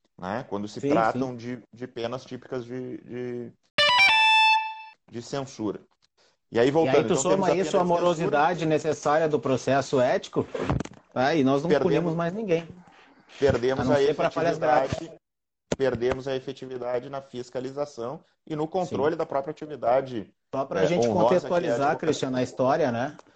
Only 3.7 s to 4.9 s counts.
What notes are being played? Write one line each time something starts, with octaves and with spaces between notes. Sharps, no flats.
D5
B5
G5
A5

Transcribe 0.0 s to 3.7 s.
né? quando se sim, tratam sim. De, de penas típicas de, de,